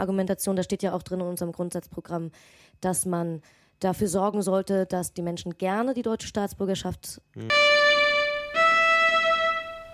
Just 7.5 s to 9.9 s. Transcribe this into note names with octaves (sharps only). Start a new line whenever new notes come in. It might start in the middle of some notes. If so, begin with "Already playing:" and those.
Already playing: D5
E5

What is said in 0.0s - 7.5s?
Argumentation, da steht ja auch drin in unserem Grundsatzprogramm, dass man dafür sorgen sollte, dass die Menschen gerne die deutsche Staatsbürgerschaft